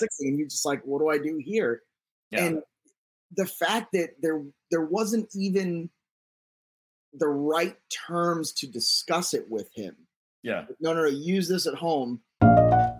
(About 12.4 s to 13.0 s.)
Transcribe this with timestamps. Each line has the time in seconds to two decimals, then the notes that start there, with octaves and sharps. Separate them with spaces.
12.41 A#1 A#2 F5
12.57 D#5
12.72 F#5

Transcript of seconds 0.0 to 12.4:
60 and you're just like what do i do here yeah. and the fact that there there wasn't even the right terms to discuss it with him yeah no no no use this at home